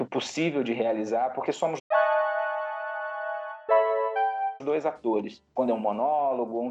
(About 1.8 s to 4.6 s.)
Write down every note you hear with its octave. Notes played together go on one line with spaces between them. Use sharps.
D#5 E5 G#5 A5 C#6 F#6
A4 C#5 E5 B5
G5